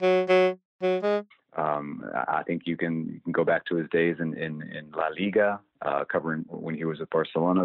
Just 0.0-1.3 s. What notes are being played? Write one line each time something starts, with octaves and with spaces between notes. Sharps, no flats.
F#3
F#3
F#3
G#3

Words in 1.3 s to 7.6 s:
Um, I think you can, you can go back to his days in, in, in La Liga, uh, covering when he was at Barcelona.